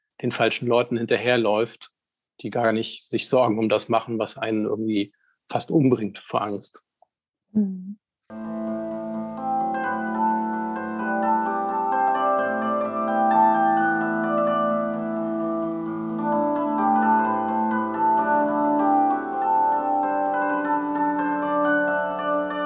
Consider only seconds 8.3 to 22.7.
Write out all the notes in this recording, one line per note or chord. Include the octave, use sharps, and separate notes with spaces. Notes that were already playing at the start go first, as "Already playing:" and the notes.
Already playing: A2 C5
E3
A2
A2
A2
C4
F#3
C5
A2 B4
F#3
A4
F#3
F#3
A2 C5
G3 B4
G3 A4
C4 G4
C4 A4
C4 C5
E5
C4 D5
A2 C5
A2 D5
A2 D5 E5
B3 G5
E3 A5
E3 G5
A2 F#5
B3 E5
B3 D5
E5
A2 D5
A2
E3
E3
E3
E3
A2
B3
D4
A2 E4
A3 E4
A2 G4
B4
A2 A4
C5
A2 B4
A3 C5
A2 B4
E3 A4
F#3 D4
D3
E4
F#3
G4
C4
C4 F#4
C4
A4
D3
A4
C4
G3 C5
D3
B4
C5
F#2 B4
A4
D3
F#2 A4
D3 C5
D3 D5
D3 F#5
D3 E5
D3
D5
D3
D5